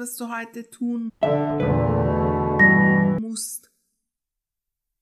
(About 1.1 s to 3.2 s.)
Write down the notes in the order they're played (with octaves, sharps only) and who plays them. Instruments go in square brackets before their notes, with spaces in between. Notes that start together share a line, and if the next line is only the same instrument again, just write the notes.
[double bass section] D3 [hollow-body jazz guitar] E5
[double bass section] E2 D3 A3 [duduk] A#2 [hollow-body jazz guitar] B4
[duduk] B2
[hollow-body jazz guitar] G2 [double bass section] E3 [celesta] A#6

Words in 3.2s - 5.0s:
musst?